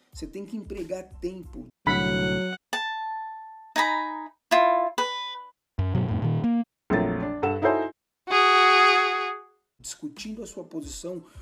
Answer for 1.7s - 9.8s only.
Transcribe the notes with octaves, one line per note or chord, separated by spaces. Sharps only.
C2 A2 D3 F#3 F#5 B5
A5
D#4 G#5 A#5 B5
E4 F4
B4
F#2
G2 B2 F#3
F2 A2
A#2 D#3
A#3
A#1 F2 F3 F#3 A3 A6
D4
G2 A4 F#5 E7
D#4 E4 F#4 A4 C5 G#5
F#4 G#4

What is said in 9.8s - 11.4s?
discutindo a sua posição